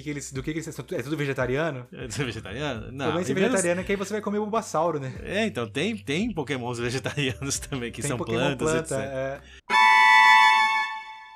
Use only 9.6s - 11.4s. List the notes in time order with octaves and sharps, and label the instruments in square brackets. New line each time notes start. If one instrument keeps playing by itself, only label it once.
[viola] A5 C#6 [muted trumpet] B5